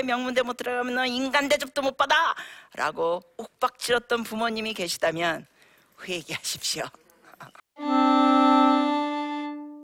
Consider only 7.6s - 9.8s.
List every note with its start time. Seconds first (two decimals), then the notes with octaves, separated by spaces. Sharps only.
7.81 C4 D4 A5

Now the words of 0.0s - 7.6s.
명문대 못 들어가면 너 인간 대접도 못 받아. 라고 욱박질렀던 부모님이 계시다면 회개하십시오.